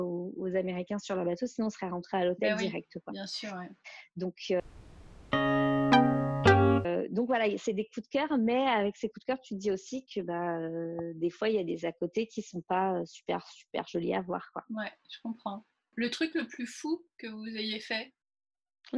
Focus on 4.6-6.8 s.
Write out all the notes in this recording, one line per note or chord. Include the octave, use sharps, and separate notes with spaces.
C#3 C#4 D#5
B3 G5
G2 A#3 C#4 G4